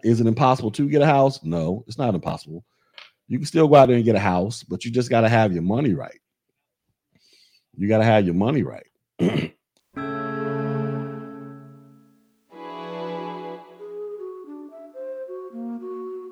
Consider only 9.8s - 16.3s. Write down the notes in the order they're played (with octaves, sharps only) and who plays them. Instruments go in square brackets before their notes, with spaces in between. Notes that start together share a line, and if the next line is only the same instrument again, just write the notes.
[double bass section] C#3 A3 [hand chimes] C#4 E6 G#6
[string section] F3 D4 E4 F#4 G#4 B4
[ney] G#4
F#4
D4
E5
C5
F#4
A#3
F#4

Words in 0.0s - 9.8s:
Is it impossible to get a house? No, it's not impossible. You can still go out there and get a house, but you just got to have your money right. You got to have your money right.